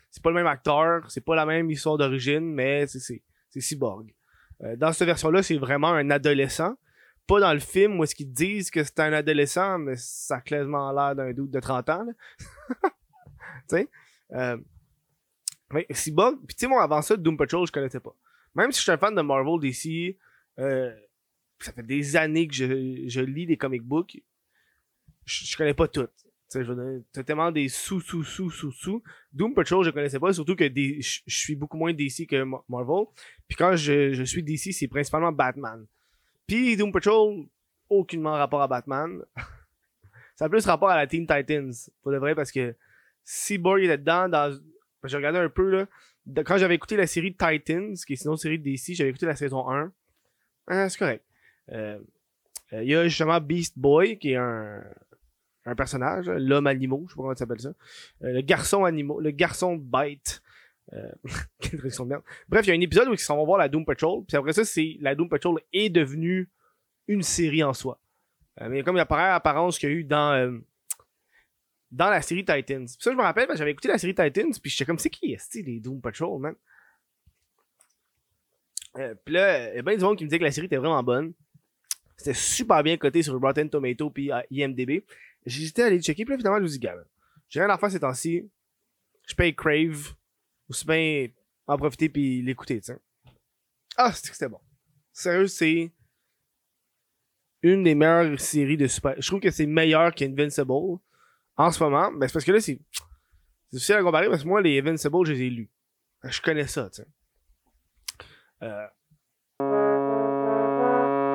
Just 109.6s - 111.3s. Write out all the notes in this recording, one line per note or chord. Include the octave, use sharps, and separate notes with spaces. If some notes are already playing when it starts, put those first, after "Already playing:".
Already playing: C#3
G#3
A3
A3
B3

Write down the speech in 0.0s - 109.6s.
C'est pas le même acteur, c'est pas la même histoire d'origine, mais c'est c'est c'est Cyborg. Euh, dans cette version-là, c'est vraiment un adolescent. Pas dans le film où est-ce qu'ils disent que c'est un adolescent, mais ça a clairement l'air d'un doute de 30 ans. tu sais? Euh, mais Cyborg, pis tu sais, moi, avant ça, Doom Patrol, je connaissais pas. Même si je suis un fan de Marvel, DC, euh, ça fait des années que je, je lis des comic books, je, je connais pas tout. Tu sais, je veux dire, t'as tellement des sous, sous, sous, sous, sous. Doom Patrol, je connaissais pas, surtout que je, suis beaucoup moins DC que Ma- Marvel. Puis quand je, je suis DC, c'est principalement Batman. Puis Doom Patrol, aucunement rapport à Batman. ça a plus rapport à la Teen Titans, pour de vrai, parce que Cyborg était dedans dans... J'ai regardé un peu, là. Quand j'avais écouté la série Titans, qui est sinon série DC, j'avais écouté la saison 1. Ah, c'est correct. Euh, euh, il y a justement Beast Boy, qui est un, un personnage, l'homme animaux, je sais pas comment ça s'appelle ça. Euh, le garçon animaux, le garçon bite. Euh, quelle de merde. Bref, il y a un épisode où ils s'en vont voir la Doom Patrol, puis après ça, c'est la Doom Patrol est devenue une série en soi. Euh, mais comme il y a pareil apparence qu'il y a eu dans euh, dans la série Titans. Puis ça, je me rappelle, j'avais écouté la série Titans, puis j'étais comme, c'est qui est les Doom Patrol, man? Euh, puis là, il y a bien du monde qui me disait que la série était vraiment bonne. C'était super bien coté sur Rotten Tomato puis IMDb. J'hésitais à aller checker, puis là, finalement, je me dis, gars, j'ai rien à faire ces temps-ci. Je paye Crave, ou c'est bien en profiter puis l'écouter, tu sais. Ah, c'était bon. Sérieux, c'est une des meilleures séries de super. Je trouve que c'est meilleur qu'Invincible en ce moment. Mais c'est parce que là, c'est difficile à comparer parce que moi, les Invincible, je les ai lus. Je connais ça, tu sais. Euh,